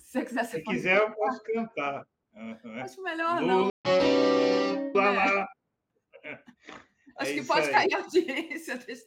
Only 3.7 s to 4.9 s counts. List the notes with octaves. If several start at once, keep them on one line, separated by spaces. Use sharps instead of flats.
F#3 C#4
B2 G3 C#4 D#4